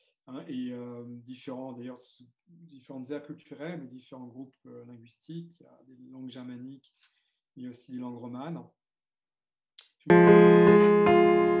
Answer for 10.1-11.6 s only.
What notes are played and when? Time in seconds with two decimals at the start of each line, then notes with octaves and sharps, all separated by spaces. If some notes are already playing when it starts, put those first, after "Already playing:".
Already playing: F3 G#3
10.27 G#3
10.67 G#3
11.06 F4